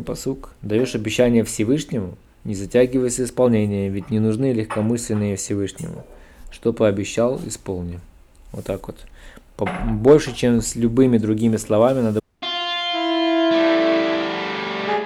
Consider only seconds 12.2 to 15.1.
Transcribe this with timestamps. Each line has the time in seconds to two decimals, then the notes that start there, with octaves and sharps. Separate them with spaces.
12.43 F4
12.94 E4
13.51 G3 A3
14.88 G#4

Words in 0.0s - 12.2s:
посук. Даешь обещание Всевышнему, не затягивай с исполнением, ведь не нужны легкомысленные Всевышнему. Что пообещал, исполним. Вот так вот. Больше, чем с любыми другими словами, надо